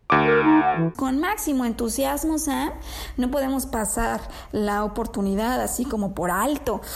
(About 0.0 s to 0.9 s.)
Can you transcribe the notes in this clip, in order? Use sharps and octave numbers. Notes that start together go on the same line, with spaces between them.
D2 D6
A#4
D#4
F#5
E3